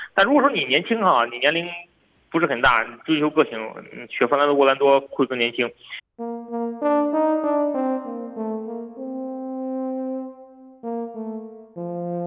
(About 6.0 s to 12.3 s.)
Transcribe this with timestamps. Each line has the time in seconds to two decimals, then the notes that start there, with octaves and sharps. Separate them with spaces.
6.19 A#3
6.50 A#3
6.82 D4
7.13 D#4
7.43 D4
7.74 C4
8.05 A#3
8.36 A3
8.67 A#3
8.98 C4
10.83 A#3
11.15 A3
11.77 F3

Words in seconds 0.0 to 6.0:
但如果说你年轻哈，你年龄。”不是很大，追求个性，雪佛兰的沃兰多会更年轻，